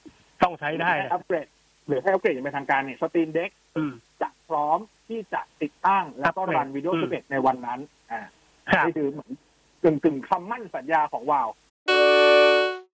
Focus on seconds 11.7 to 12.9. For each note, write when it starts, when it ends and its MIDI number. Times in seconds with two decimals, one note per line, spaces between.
11.88 12.67 62
11.88 12.79 66
11.88 12.67 69
11.88 12.67 74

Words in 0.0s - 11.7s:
ต้องใช้ได้ให้นะอัปเกรด หรือให้อัปเกรดอย่างเป็นทางการเนี่ย Steam Deck อืม จะพร้อมที่จะติดตั้งแล้วก็รันอัปเกรด Windows อืม11 ในวันนั้น อ่า ครับนี่คือเหมือนกึ่งกึ่งๆคำมั่นสัญญาของวาว